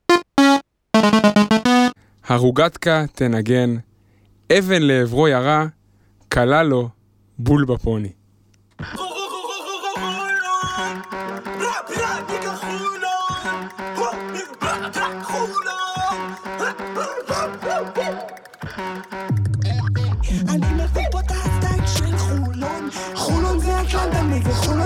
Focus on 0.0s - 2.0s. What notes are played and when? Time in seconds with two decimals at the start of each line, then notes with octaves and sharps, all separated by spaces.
0.09 F4
0.38 C#4
0.94 A3
1.03 G#3
1.13 A3
1.23 G#3
1.37 G#3
1.51 A3
1.65 B3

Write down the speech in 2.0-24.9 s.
הרוגטקה תנגן, אבן לעברו ירה, כלה לו בול בפוני.